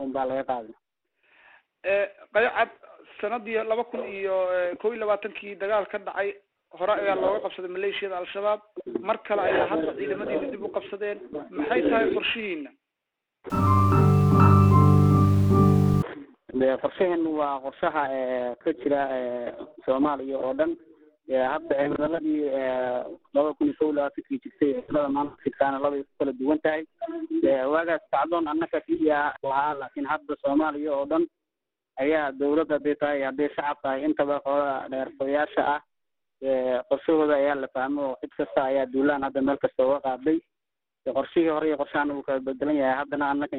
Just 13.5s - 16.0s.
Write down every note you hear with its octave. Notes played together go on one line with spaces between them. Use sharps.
G2 E6
D6
C6
D6
D3 G3 E6
G2 D6
E6
D6
D3 G3 C6
G2 D6
D3 G3 D6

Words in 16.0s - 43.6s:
qorshaheenu waa qorshaha ka jira soomaaliya oo dhan hadda cimiladii laba kun iyo kow iyo labaatankii jirtay cimilada maanta jirtaana labay ku kala duwan tahay. Waagaas kacdoon annaka keliya lahaa laakiin hadda soomaaliya oo dhan ayaa dawladda hadday tahay hadday shacab tahay intaba qolada dheerfayaasha ah qorshahooda ayaa la fahmo oo cid kasta ayaa duulaan hadda meel kasta uga qaaday. Qorshihii hore iyo qorshahan uu kala bedelan yahay. Haddana annaka